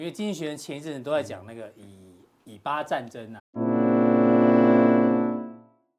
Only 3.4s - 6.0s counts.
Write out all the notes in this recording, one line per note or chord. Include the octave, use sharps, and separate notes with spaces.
A#2 C#3 C4 D4 E4 F#4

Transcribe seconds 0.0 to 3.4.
因为经济学人前一阵子都在讲那个以以巴战争啊。